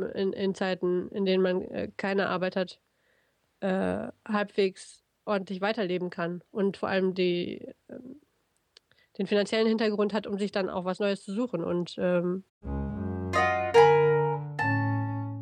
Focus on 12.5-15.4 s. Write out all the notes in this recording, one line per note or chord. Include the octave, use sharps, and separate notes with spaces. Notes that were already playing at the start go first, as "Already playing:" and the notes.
C#2 G#3
F#2
F4 D#5 F#5
D3 A#4 G#5 B5
A2 C#4 A5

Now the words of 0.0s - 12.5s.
in, in, Zeiten, in denen man äh, keine Arbeit hat, äh, halbwegs ordentlich weiterleben kann und vor allem die, ähm, den finanziellen Hintergrund hat, um sich dann auch was Neues zu suchen und ähm,